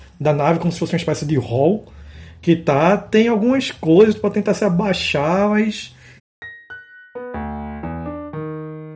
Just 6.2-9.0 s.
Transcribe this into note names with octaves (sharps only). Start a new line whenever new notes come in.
A#6
F#6
B3
D2
E2
D4
D#3